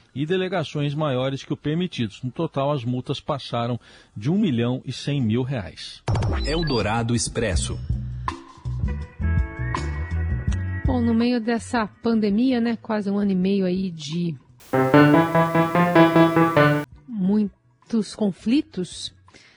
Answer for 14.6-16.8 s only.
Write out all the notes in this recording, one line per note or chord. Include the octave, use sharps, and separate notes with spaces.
C3 C4
D3 D4
E3 E4
E3 E4
E3 E4
F3 F4
E3 E4
E3 E4
E3 E4
D3 D4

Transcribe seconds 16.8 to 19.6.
muitos conflitos,